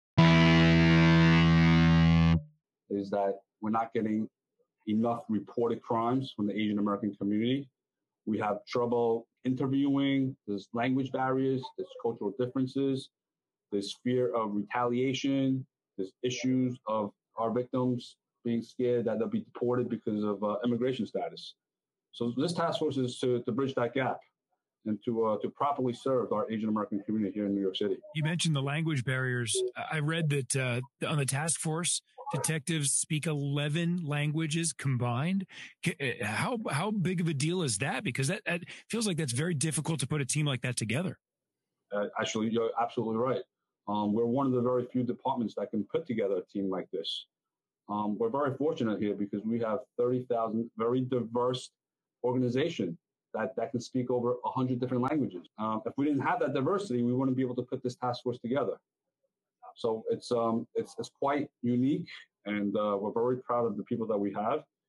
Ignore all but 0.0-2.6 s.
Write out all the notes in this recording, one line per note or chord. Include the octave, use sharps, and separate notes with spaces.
E2 E4